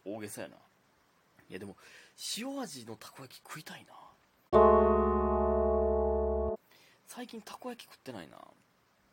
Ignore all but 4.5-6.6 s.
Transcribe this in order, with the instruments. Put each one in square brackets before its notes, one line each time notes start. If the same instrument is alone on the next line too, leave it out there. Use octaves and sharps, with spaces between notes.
[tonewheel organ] C#2 [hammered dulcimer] G#3 A3 F#4